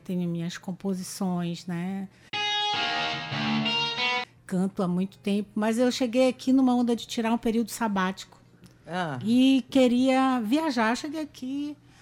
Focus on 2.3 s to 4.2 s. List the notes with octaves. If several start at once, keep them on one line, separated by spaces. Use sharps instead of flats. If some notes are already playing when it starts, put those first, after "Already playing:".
G#4
D#3 A#3
D2
A#4
B3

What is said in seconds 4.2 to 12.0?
Canto há muito tempo, mas eu cheguei aqui numa onda de tirar um período sabático. Ah, E queria viajar, cheguei aqui,